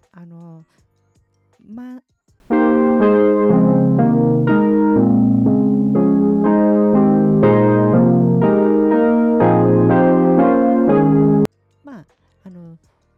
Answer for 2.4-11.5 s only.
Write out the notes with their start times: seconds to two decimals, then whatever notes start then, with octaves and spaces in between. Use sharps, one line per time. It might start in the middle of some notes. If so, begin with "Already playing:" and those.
2.50 A#3 D#4 G4 C5
3.00 G#3 D#4 G#4 C5
3.49 C#3 F3 G#3 C4
3.98 C3 D#3 A#3
4.47 G#3 D#4 A#4
4.96 A#2 G#3 C4
5.46 C#3 G#3 C4
5.95 F3 G#3 C#4 G#4
6.44 G#3 D#4 G#4 C5
6.93 D#3 G#3 C4 G4
7.42 A#2 G#3 D#4 G#4 C5
7.92 C3 F3 A#3
8.41 G#3 D#4 G4 A#4
8.91 A#3 D#4 A#4
9.40 A#2 F3 C4 D#4 G#4
9.89 F3 C4 D#4 G4 C5
10.37 A#3 C#4 F4 C5
10.87 D#3 G#3 C#4 G#4